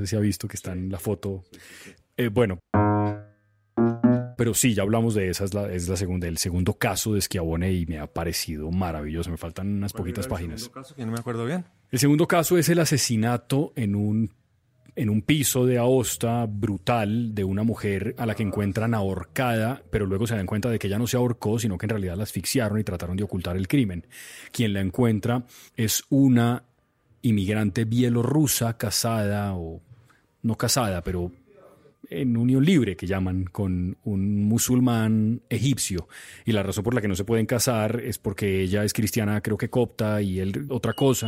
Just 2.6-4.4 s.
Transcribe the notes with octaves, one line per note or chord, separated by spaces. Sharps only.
G#2
A#2
B2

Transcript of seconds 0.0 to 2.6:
sé si ha visto que está en la foto. Eh, bueno,